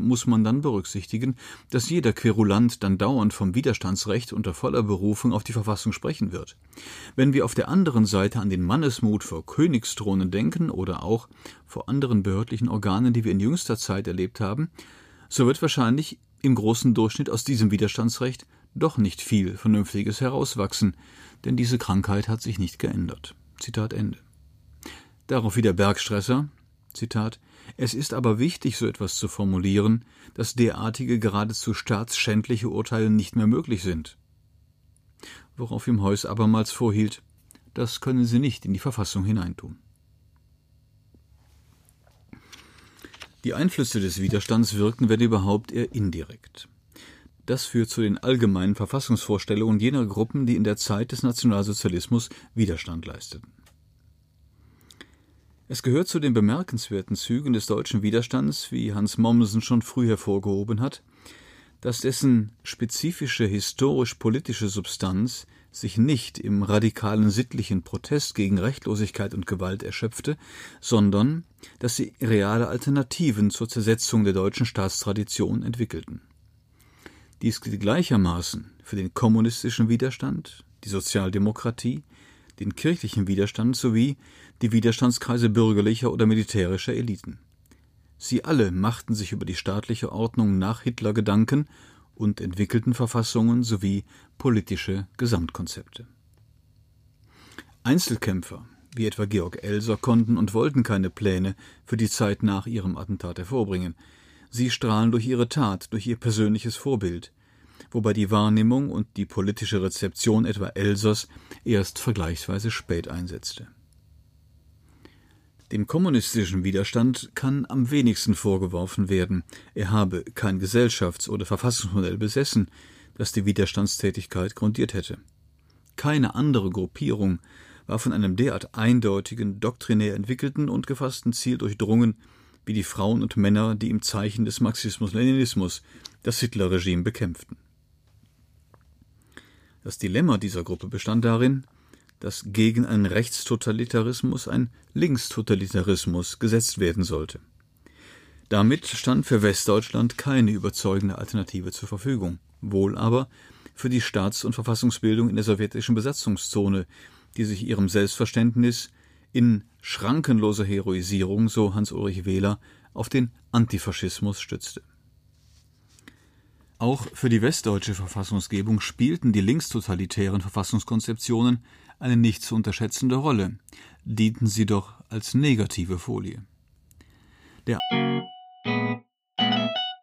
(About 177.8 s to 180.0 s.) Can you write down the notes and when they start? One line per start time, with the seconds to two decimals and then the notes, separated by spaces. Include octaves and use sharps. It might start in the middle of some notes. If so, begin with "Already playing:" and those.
Already playing: F#5
177.91 C#3 F#3 A#3
178.65 A#2 G#3 B3
179.39 A#2 G#3 B3 F#5
179.52 F#5
179.56 E5
179.76 F#5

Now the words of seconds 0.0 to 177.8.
muss man dann berücksichtigen, dass jeder Querulant dann dauernd vom Widerstandsrecht unter voller Berufung auf die Verfassung sprechen wird. Wenn wir auf der anderen Seite an den Mannesmut vor Königsthronen denken oder auch vor anderen behördlichen Organen, die wir in jüngster Zeit erlebt haben, so wird wahrscheinlich im großen Durchschnitt aus diesem Widerstandsrecht doch nicht viel Vernünftiges herauswachsen, denn diese Krankheit hat sich nicht geändert. Zitat Ende. Darauf wieder Bergstresser, Zitat Es ist aber wichtig, so etwas zu formulieren, dass derartige geradezu staatsschändliche Urteile nicht mehr möglich sind. Worauf ihm Heuss abermals vorhielt, das können Sie nicht in die Verfassung hineintun. Die Einflüsse des Widerstands wirkten, wenn überhaupt, eher indirekt. Das führt zu den allgemeinen Verfassungsvorstellungen jener Gruppen, die in der Zeit des Nationalsozialismus Widerstand leisteten. Es gehört zu den bemerkenswerten Zügen des deutschen Widerstands, wie Hans Mommsen schon früh hervorgehoben hat, dass dessen spezifische historisch-politische Substanz sich nicht im radikalen sittlichen Protest gegen Rechtlosigkeit und Gewalt erschöpfte, sondern dass sie reale Alternativen zur Zersetzung der deutschen Staatstradition entwickelten. Dies gilt gleichermaßen für den kommunistischen Widerstand, die Sozialdemokratie, den kirchlichen Widerstand sowie die Widerstandskreise bürgerlicher oder militärischer Eliten. Sie alle machten sich über die staatliche Ordnung nach Hitler Gedanken und entwickelten Verfassungen sowie politische Gesamtkonzepte. Einzelkämpfer wie etwa Georg Elser konnten und wollten keine Pläne für die Zeit nach ihrem Attentat hervorbringen. Sie strahlen durch ihre Tat, durch ihr persönliches Vorbild, wobei die Wahrnehmung und die politische Rezeption etwa Elsers erst vergleichsweise spät einsetzte. Dem kommunistischen Widerstand kann am wenigsten vorgeworfen werden, er habe kein Gesellschafts- oder Verfassungsmodell besessen, das die Widerstandstätigkeit grundiert hätte. Keine andere Gruppierung war von einem derart eindeutigen, doktrinär entwickelten und gefassten Ziel durchdrungen wie die Frauen und Männer, die im Zeichen des Marxismus-Leninismus das Hitlerregime bekämpften. Das Dilemma dieser Gruppe bestand darin, dass gegen einen Rechtstotalitarismus ein Linkstotalitarismus gesetzt werden sollte. Damit stand für Westdeutschland keine überzeugende Alternative zur Verfügung, wohl aber für die Staats- und Verfassungsbildung in der sowjetischen Besatzungszone, die sich ihrem Selbstverständnis in schrankenloser Heroisierung, so Hans-Ulrich Wähler, auf den Antifaschismus stützte. Auch für die westdeutsche Verfassungsgebung spielten die linkstotalitären Verfassungskonzeptionen eine nicht zu unterschätzende Rolle, dienten sie doch als negative Folie. Der